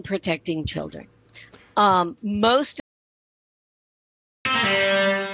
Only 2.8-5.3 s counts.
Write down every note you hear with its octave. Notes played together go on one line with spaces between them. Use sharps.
C4
A#3
G3